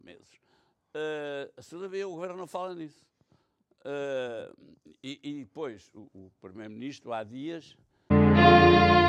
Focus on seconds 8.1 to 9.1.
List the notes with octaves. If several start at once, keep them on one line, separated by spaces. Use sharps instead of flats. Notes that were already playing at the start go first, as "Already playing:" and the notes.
Already playing: F2 D3 G#3
F4